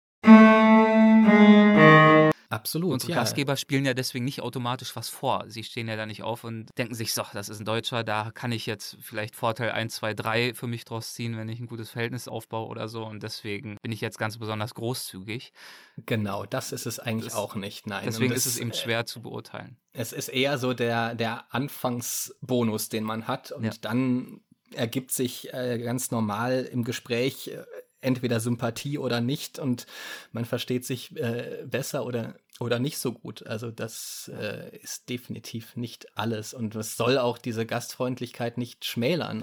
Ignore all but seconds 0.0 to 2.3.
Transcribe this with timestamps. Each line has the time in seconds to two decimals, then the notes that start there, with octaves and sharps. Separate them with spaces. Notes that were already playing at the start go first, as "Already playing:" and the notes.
0.24 A3
0.74 A3
1.24 G#3
1.75 D#3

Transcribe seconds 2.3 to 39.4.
absolut. Unsere ja. Gastgeber spielen ja deswegen nicht automatisch was vor. Sie stehen ja da nicht auf und denken sich, so, das ist ein Deutscher, da kann ich jetzt vielleicht Vorteil 1, 2, 3 für mich draus ziehen, wenn ich ein gutes Verhältnis aufbaue oder so. Und deswegen bin ich jetzt ganz besonders großzügig. Genau, das ist es eigentlich das, auch nicht. Nein. Deswegen das, ist es eben schwer zu beurteilen. Es ist eher so der, der Anfangsbonus, den man hat und ja. dann ergibt sich äh, ganz normal im Gespräch äh, entweder Sympathie oder nicht und man versteht sich äh, besser oder oder nicht so gut. Also das äh, ist definitiv nicht alles und es soll auch diese Gastfreundlichkeit nicht schmälern,